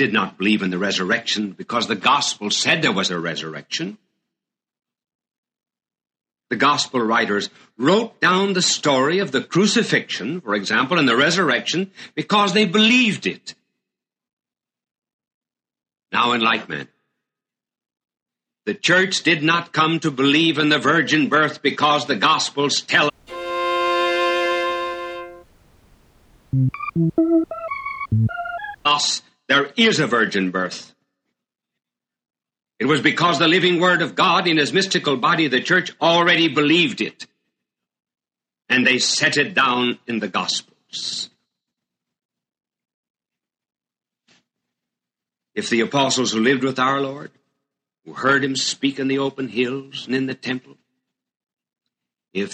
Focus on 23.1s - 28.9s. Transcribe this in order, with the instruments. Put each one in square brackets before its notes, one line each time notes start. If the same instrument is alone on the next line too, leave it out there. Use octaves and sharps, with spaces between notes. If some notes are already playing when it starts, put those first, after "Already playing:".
[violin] F4 C5
[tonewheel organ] C3
D6
E3
E4
E5
C#6
A2
F5
G#5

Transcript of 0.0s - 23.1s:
did not believe in the resurrection because the gospel said there was a resurrection. The gospel writers wrote down the story of the crucifixion, for example, and the resurrection because they believed it. Now, in like manner, the church did not come to believe in the virgin birth because the Gospels tell